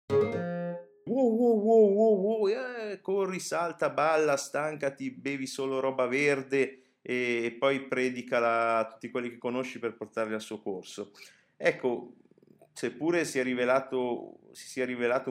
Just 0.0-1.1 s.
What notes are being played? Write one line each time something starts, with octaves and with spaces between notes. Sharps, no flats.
C#3
A#3
F3